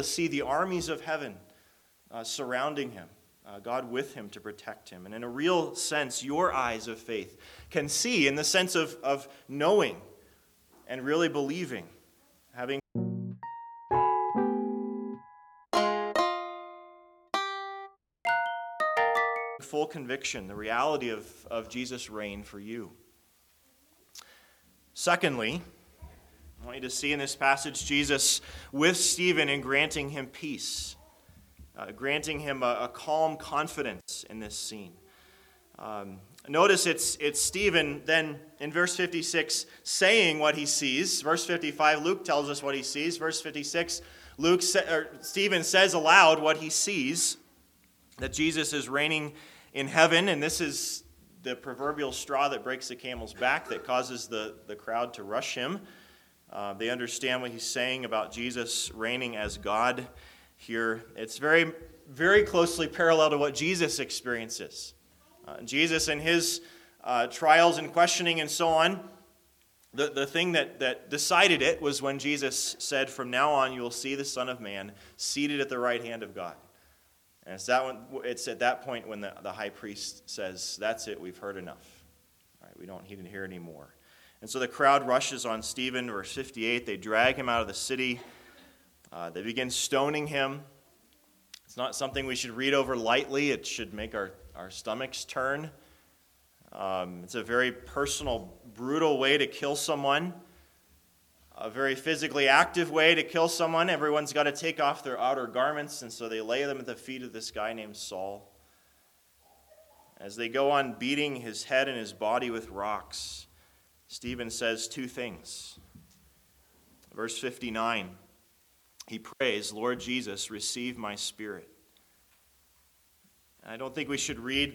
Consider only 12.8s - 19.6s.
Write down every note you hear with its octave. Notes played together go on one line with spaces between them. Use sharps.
A#2 F#3
A#5
F#4 A4 G#5 B5
A3 B3 G4
G#3 F4 G#4
F4 D#5
G4
F5 A#5 F#6
G7
D#5 D#6 A#6
A#4 F5 G5 A#5 A6 A#6
D6 A6 B6
C#7